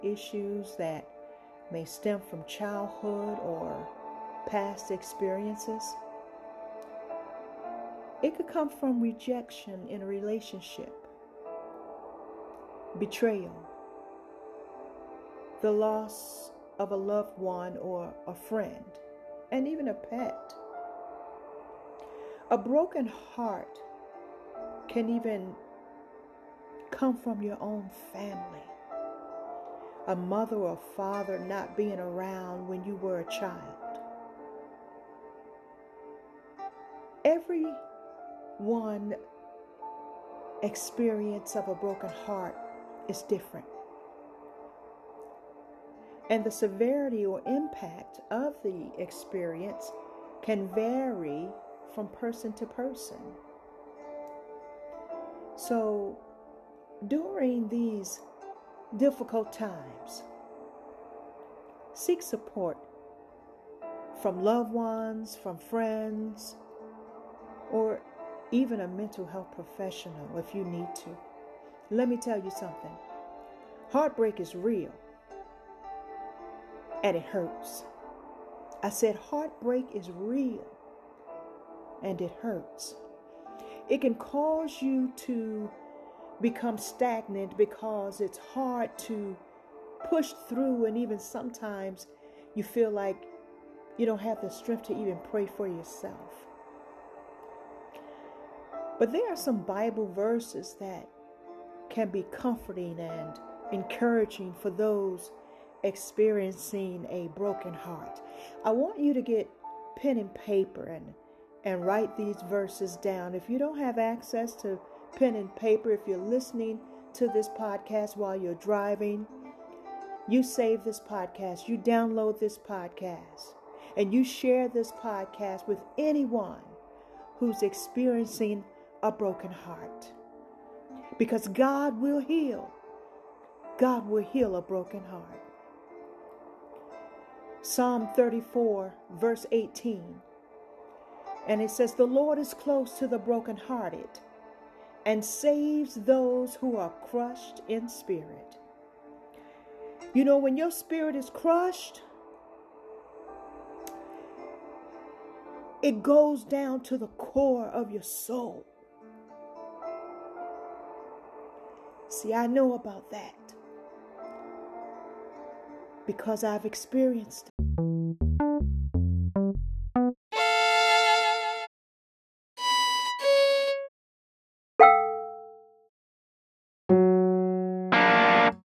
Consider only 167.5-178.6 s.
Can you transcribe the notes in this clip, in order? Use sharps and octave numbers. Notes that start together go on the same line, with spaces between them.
D2
E3
D#2
D4
C#2
F2
G3
F1
B3
A4 F5
B5
C#5
A4 F5 G5 E6
F#3
A#3 D4